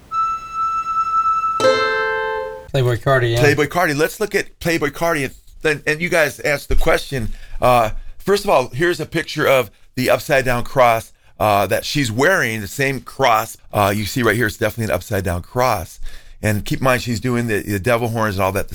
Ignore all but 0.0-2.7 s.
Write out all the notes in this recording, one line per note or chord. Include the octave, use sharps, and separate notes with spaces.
E6
A4 C5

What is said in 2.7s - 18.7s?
Playboi Carti, yeah. Playboi Carti. Let's look at Playboi Carti then and you guys asked the question. Uh, first of all, here's a picture of the upside down cross uh, that she's wearing. The same cross uh, you see right here. It's definitely an upside down cross. And keep in mind, she's doing the, the devil horns and all that at the